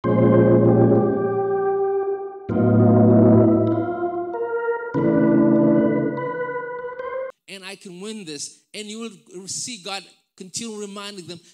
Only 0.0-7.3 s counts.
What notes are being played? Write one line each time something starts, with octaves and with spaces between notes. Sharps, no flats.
A#2 F3 G#3 C#4 C5
G4
G4
A2 F#3 B3 D#4 F4
F4
E4
E4
F4
A#4
C#3 E3 A3 D4 B4
B4
B4
B4
C5